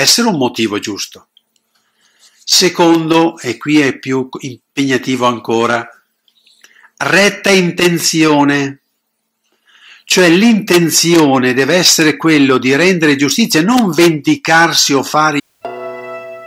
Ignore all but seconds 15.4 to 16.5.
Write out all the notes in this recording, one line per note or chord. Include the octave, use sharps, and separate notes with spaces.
B2 E5 F5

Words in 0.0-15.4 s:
essere un motivo giusto. Secondo, e qui è più impegnativo ancora, retta intenzione. Cioè l'intenzione deve essere quello di rendere giustizia, non vendicarsi o fare